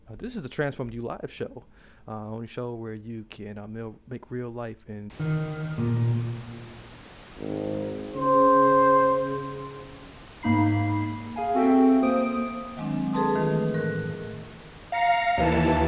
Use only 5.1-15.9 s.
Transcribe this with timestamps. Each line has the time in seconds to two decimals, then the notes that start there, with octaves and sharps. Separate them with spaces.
5.20 D#3
5.78 A#2
7.38 G#1
8.16 C#3 C5
10.43 G#2 A#3 D#4 B5 C7
11.36 G#4 F5 G#5
11.55 C4 F#4 A4 E5 G5
12.02 A#3 C5 D#6 D7
12.77 D#3 F#3 G#3 C4 D4
13.13 G#4 A4 B4 A5 C6 D#6
13.35 D#3 E3 A3 F4
13.74 A2 A#4 F#6
14.92 F5 A#5 C#7
15.38 D#2 E3 A5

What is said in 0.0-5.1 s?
Uh, this is the Transform U Live show, uh, only show where you can uh, make real life and